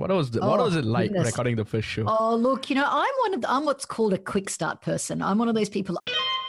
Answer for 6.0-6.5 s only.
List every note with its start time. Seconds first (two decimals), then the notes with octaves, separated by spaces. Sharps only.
6.08 B4
6.13 D#5
6.19 C6